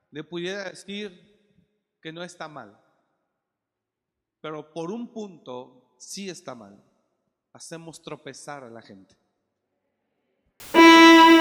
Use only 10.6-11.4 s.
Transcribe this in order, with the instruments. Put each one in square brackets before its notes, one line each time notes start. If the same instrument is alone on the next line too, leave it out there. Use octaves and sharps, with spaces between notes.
[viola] E4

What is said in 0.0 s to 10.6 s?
le pudiera decir que no está mal. Pero por un punto sí está mal. Hacemos tropezar a la gente.